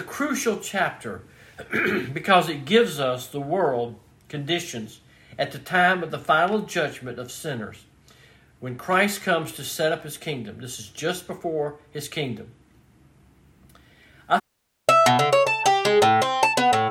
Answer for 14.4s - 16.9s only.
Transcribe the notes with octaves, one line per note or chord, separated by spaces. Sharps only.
E5
B2
D3
C#5
A5
G4
G#3
A2
C4
A5
B3
A2